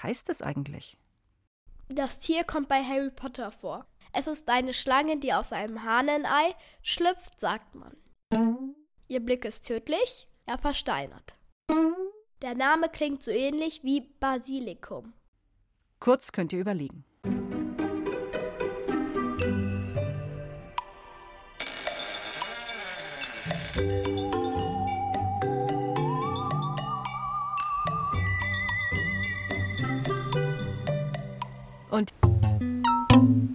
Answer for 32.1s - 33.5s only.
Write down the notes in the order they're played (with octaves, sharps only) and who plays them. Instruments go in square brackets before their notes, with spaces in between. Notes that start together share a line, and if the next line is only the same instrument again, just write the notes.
[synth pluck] F2 [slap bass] A2
[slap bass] G#2
B3
[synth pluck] A#5 E6
[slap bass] A2 [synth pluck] B3 C4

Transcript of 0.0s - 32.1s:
heißt es eigentlich? Das Tier kommt bei Harry Potter vor. Es ist eine Schlange, die aus einem Hahnenei schlüpft, sagt man. Ihr Blick ist tödlich, er versteinert. Der Name klingt so ähnlich wie Basilikum. Kurz könnt ihr überlegen. Und